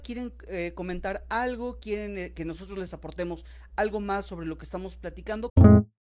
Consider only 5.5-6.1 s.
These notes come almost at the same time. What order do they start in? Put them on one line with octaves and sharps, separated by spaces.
F2 A2 G#3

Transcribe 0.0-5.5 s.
¿Quieren eh, comentar algo? ¿Quieren eh, que nosotros les aportemos algo más sobre lo que estamos platicando?